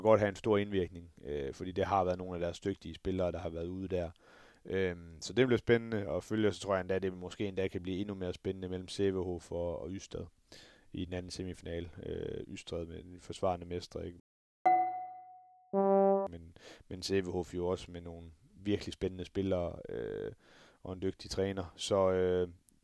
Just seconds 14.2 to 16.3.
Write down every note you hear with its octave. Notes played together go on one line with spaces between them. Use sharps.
F#5
G3